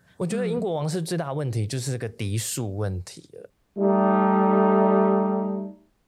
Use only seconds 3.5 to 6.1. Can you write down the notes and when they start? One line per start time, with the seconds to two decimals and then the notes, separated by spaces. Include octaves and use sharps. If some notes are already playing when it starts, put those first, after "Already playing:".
3.78 G3 A3 D#4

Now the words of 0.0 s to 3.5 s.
我觉得英国王室最大问题就是这个嫡庶问题了。